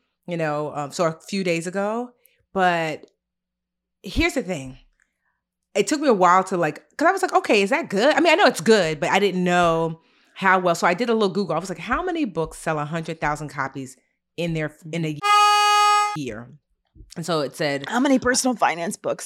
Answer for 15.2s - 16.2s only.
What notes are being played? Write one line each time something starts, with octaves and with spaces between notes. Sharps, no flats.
G#4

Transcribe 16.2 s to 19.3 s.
year and so it said How many personal finance books?